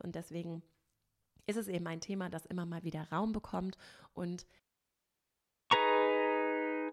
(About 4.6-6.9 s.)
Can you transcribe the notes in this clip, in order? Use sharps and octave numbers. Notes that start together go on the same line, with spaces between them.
D#4 G#4 B4 A#5 C#6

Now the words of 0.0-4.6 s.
Und deswegen ist es eben ein Thema, das immer mal wieder Raum bekommt und